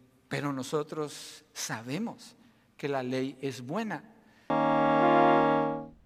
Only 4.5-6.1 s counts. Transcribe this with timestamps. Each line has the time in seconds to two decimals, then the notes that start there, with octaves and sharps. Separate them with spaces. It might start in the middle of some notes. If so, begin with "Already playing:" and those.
Already playing: D#3 A#3 C#4
5.00 F4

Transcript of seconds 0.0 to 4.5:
pero nosotros sabemos que la ley es buena